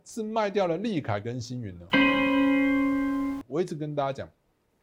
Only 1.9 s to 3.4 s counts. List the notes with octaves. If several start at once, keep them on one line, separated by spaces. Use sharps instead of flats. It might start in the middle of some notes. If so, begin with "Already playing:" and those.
C#4 C5 B5